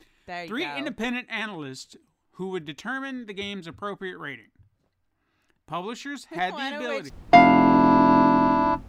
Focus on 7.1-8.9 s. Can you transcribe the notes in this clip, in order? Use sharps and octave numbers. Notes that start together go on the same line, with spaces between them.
F1 D4 E4 F5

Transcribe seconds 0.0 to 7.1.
There you Three go. independent analysts who would determine the game's appropriate rating. Publishers had the ability.